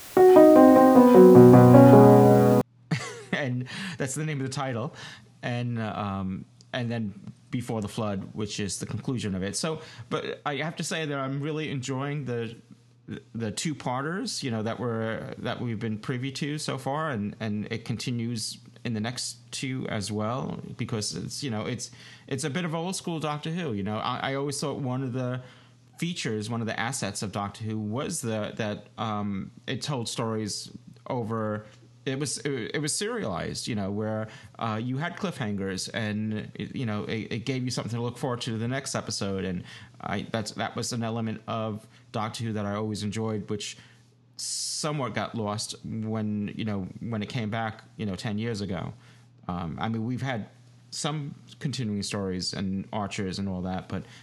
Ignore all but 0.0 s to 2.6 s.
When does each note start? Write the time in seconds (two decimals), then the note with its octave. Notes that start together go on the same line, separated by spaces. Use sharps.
0.17 F#4
0.36 D#4
0.56 C4
0.76 C4
0.95 B3
1.14 F#3
1.35 B2
1.53 B2
1.74 C#4
1.93 G#3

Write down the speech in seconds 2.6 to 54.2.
and that's the name of the title. And, um, and then Before the Flood, which is the conclusion of it. So, but I have to say that I'm really enjoying the the two parters, you know, that were that we've been privy to so far, and and it continues in the next two as well because it's you know it's it's a bit of old school Doctor Who. You know, I, I always thought one of the features, one of the assets of Doctor Who was the that um, it told stories over. It was it, was serialized, you know, where uh, you had cliffhangers, and it, you know it, it gave you something to look forward to the next episode, and I that's that was an element of Doctor Who that I always enjoyed, which somewhat got lost when you know when it came back, you know, ten years ago. Um, I mean, we've had some continuing stories and Archers and all that, but